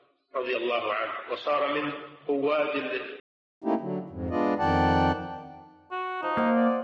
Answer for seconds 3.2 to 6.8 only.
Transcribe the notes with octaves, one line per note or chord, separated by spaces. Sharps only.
A3 A#3 C#4 D#4 E4 G4
D3 F#3
F2 G#2
G#3 B3 D4 F4 D5 D#5
F2 D#3 D5 F#5 G5 A5
F#4
F3 D#4
A#3 C5 D#5 F#5
D5